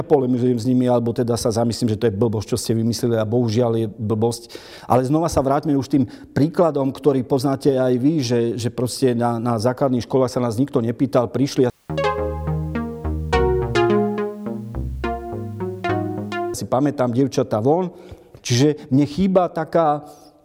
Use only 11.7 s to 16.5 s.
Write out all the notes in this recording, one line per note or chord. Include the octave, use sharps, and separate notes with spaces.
D#2
C#5
G#4 C5
D#2
D#3
A#3
D#2
C2 F#4 A#4
A#2
F4 G#4
G#3
G#3
A#2
C2
A#3 F4
G#2
F#3
F4
G#2 D#4 F#4
G#2
F4